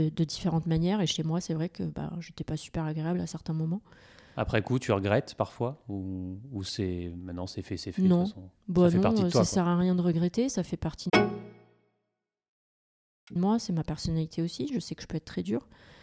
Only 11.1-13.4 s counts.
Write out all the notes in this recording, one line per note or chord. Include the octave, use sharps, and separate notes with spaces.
A#1 A#2 G#3 F#4 F#5 C#6